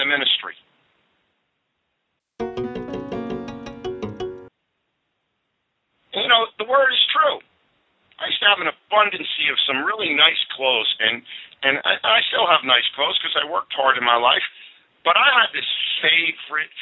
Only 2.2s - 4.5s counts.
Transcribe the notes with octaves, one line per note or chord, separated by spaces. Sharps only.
A#3 F#4
B2
B3
B1
C#4
B1
B1 A#3
B1
C#4
C#4
F#4
G#2
F#4